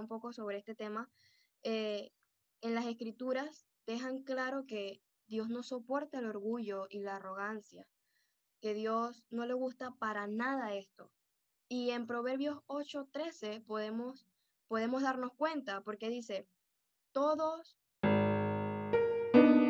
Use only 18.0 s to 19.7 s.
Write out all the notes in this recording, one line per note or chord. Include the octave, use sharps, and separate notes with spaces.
G#1
A#4
B3 D4 D#4